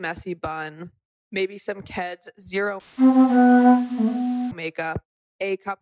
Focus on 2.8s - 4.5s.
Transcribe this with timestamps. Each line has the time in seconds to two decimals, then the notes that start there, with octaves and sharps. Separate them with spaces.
2.98 C4
3.13 C4
3.28 B3
3.89 B3
3.98 A3
4.08 B3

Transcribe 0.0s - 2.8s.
messy bun, maybe some Keds, zero